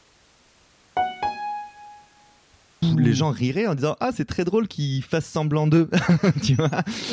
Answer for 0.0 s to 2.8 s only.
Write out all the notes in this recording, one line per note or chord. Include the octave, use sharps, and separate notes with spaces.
F#5
G#5